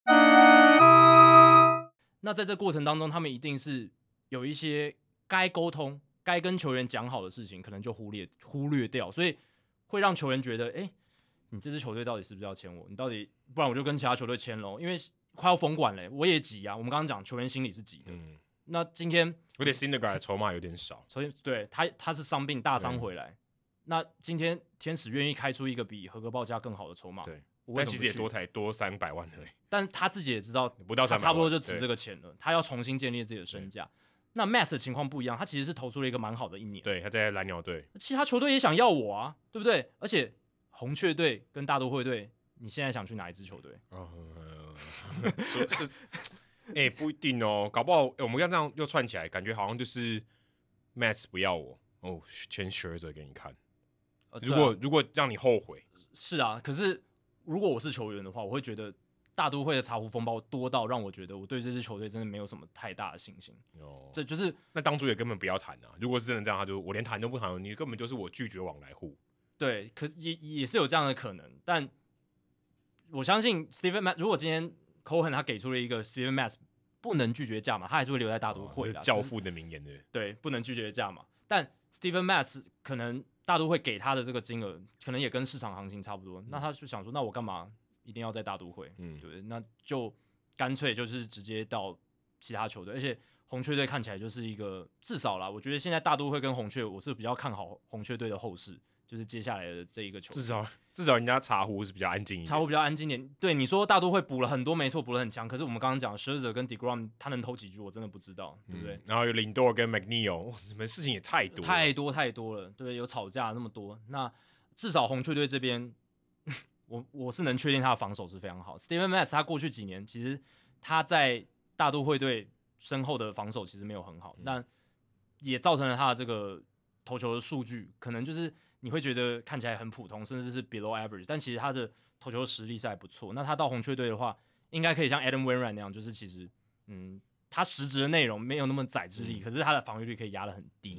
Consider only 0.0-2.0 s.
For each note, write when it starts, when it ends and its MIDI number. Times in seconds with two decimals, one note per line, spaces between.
0.08 0.75 58
0.08 0.75 62
0.08 0.75 63
0.08 0.75 75
0.08 0.75 78
0.79 1.81 48
0.79 1.81 64
0.79 1.81 76
0.79 1.81 87